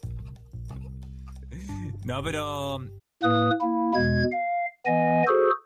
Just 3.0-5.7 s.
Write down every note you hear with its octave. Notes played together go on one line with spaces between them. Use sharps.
A2 A#3 B4 D#6
A#3 E4
E2 B2 G#3 G#6
F5
E3 B3 D#5 G#5
F#4 G#4 A4 C5